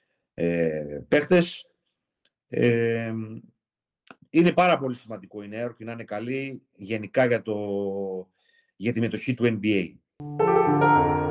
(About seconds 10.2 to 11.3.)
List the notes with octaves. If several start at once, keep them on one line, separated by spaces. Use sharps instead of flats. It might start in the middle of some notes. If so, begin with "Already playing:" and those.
Already playing: D3
F3 A4
G4
A4
D3
A#4
F2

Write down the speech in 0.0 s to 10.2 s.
ε, παίχτες. Ε, είναι πάρα πολύ σημαντικό η Νέα να είναι καλή γενικά για, το, για τη μετοχή του NBA.